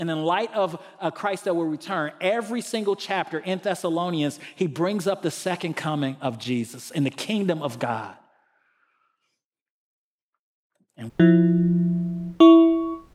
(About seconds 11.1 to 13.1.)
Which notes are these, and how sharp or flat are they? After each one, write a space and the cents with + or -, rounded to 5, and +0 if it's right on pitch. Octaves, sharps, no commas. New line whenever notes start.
F3 +0 E4 +0
E4 +0 C#6 +15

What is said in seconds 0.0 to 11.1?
and in light of a Christ that will return. Every single chapter in Thessalonians, he brings up the second coming of Jesus in the kingdom of God. And